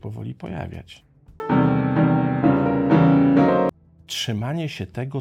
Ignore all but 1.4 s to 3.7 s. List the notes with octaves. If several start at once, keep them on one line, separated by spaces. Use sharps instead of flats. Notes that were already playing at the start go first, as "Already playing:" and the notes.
Already playing: A4
E2 C3 D#3 G3
E2 C3 D#3 G3
E2 C#3 E3 G3 F4
A#4
E2 C#3 E3 G3
D3 F#3 A#3 D#4 A#4
C5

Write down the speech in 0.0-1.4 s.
powoli pojawiać.